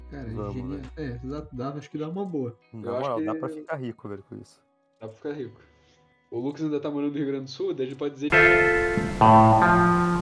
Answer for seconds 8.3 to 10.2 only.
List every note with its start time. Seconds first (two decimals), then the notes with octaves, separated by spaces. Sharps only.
8.32 F4 A4 C5 E5
9.21 A2
9.62 F3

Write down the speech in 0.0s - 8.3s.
Cara, Vamos, genial. É, exato, dá, acho que dá uma boa. Na moral, que- dá pra ficar rico, velho, com isso. Dá pra ficar rico. O Lucas ainda tá morando no Rio Grande do Sul, daí a gente pode dizer,